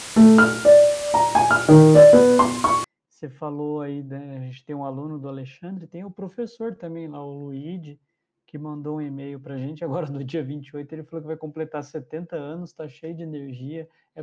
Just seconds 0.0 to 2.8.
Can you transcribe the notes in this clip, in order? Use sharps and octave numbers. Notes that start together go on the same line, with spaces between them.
A3
F6
D5
A#5
G#5
F6
D#3
D5
B3
C6
C#6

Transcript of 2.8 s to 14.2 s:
Você falou aí, né, a gente tem um aluno do Alexandre, tem o professor também lá, o Luigi, que mandou um e-mail para a gente agora no dia 28. Ele falou que vai completar 70 anos, está cheio de energia, é